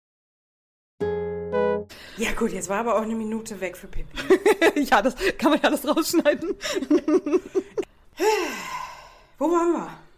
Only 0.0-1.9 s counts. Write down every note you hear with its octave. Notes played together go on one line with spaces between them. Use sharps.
F2 G#4
G#3 B4